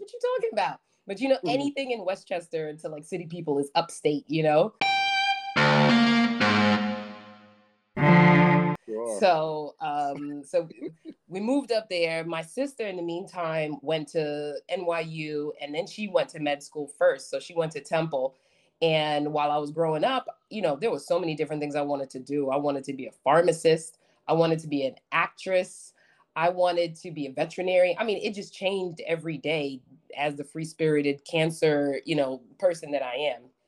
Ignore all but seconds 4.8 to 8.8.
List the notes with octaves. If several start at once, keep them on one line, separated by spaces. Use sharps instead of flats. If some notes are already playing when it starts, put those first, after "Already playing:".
G5
D2
A#3
G#2
D3 F3